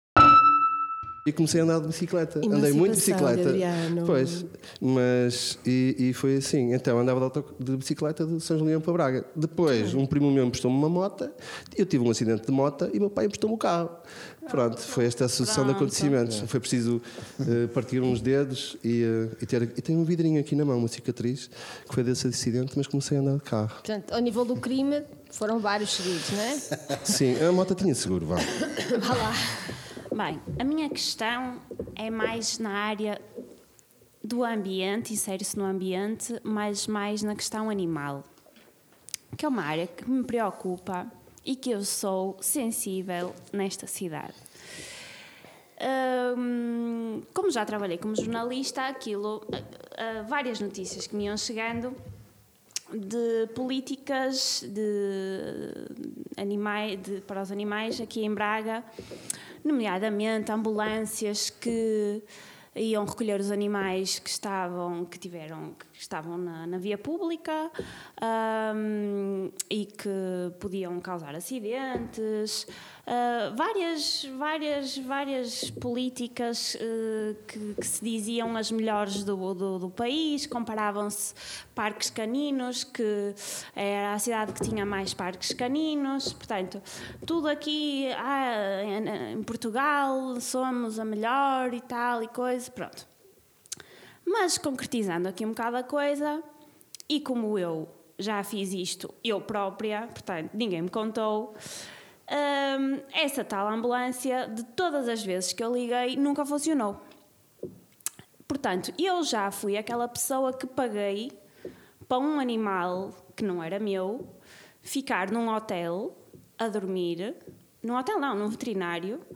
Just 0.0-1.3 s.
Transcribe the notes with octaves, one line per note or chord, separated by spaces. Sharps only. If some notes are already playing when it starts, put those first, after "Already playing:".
E6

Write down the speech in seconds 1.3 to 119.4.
aí que comecei a andar de bicicleta. Andei muito de bicicleta. Adriano. Pois, mas. E, e foi assim. Então andava de, auto- de bicicleta de São Julião para Braga. Depois, um primo meu emprestou-me uma moto, eu tive um acidente de moto e meu pai emprestou-me o carro. Pronto, foi esta a sucessão de Pronto. acontecimentos. Foi preciso eh, partir uns dedos e, eh, e ter. E tenho um vidrinho aqui na mão, uma cicatriz, que foi desse acidente, mas comecei a andar de carro. Portanto, ao nível do crime, foram vários seguidos, não é? Sim, a moto tinha seguro, vá. Vá lá. Bem, a minha questão é mais na área do ambiente, insere-se no ambiente, mas mais na questão animal, que é uma área que me preocupa e que eu sou sensível nesta cidade. Hum, como já trabalhei como jornalista, aquilo, ah, ah, várias notícias que me iam chegando de políticas de animais, de, para os animais aqui em Braga, nomeadamente ambulâncias que iam recolher os animais que estavam que tiveram que estavam na, na via pública ahm, e que podiam causar acidentes. Ah, várias várias várias políticas eh, que, que se diziam as melhores do, do, do país. Comparavam-se parques caninos que era a cidade que tinha mais parques caninos. Portanto tudo aqui ah, em Portugal somos a melhor e tal e coisa pronto mas concretizando aqui um bocado a coisa, e como eu já fiz isto eu própria, portanto ninguém me contou, hum, essa tal ambulância, de todas as vezes que eu liguei, nunca funcionou. Portanto, eu já fui aquela pessoa que paguei para um animal que não era meu ficar num hotel a dormir, num hotel não, num veterinário,